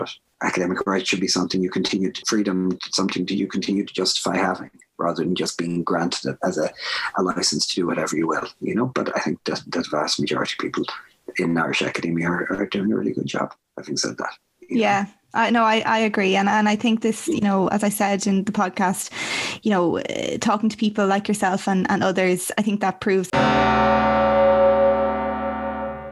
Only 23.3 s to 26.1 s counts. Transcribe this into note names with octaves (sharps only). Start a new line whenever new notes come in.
D2 C3 C#5